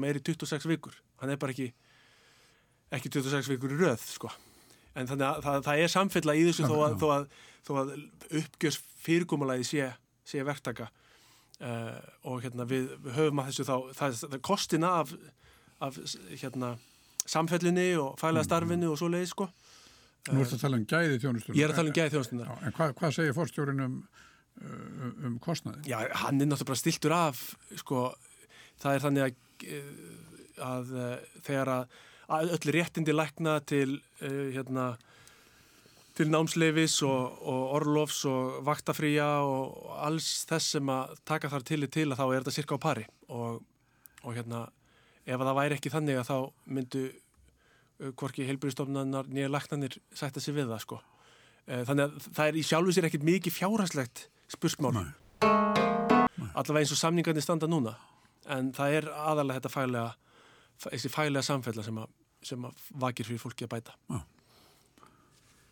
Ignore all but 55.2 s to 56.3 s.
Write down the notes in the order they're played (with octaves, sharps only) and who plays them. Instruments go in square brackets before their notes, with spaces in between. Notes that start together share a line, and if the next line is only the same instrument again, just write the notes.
[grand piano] G#3 [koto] A3
[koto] F3 [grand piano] A#3
[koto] A3 [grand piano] B3